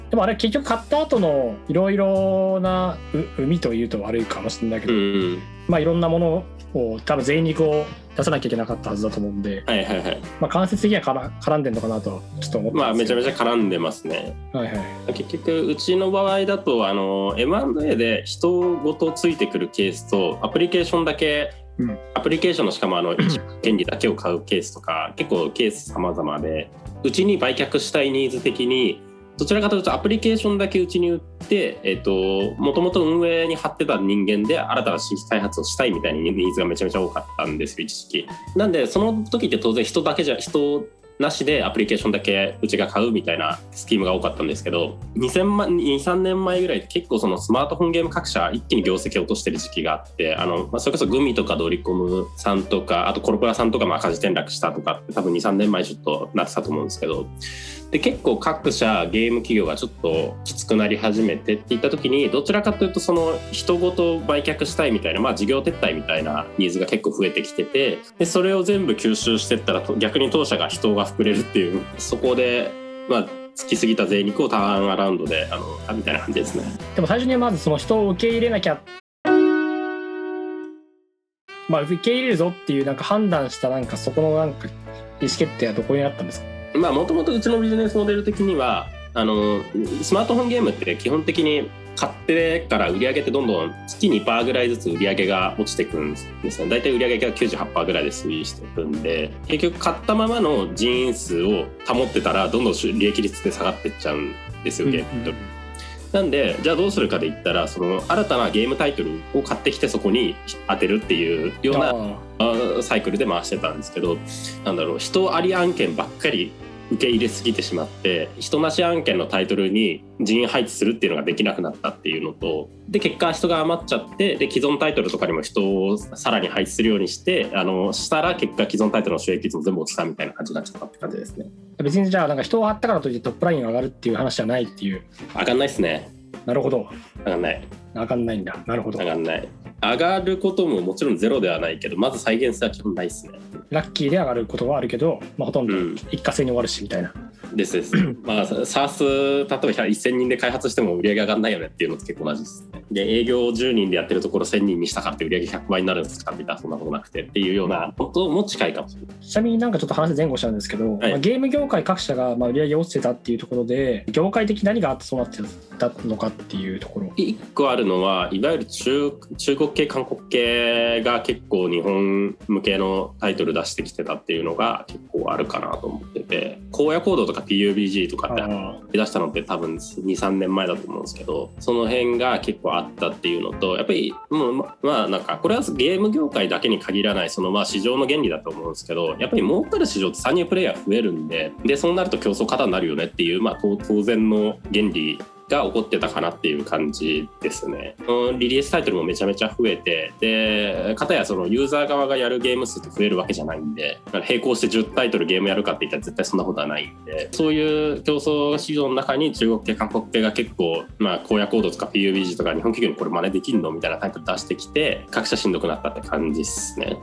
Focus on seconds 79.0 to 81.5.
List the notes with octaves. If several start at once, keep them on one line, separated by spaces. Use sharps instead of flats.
D#4 F#4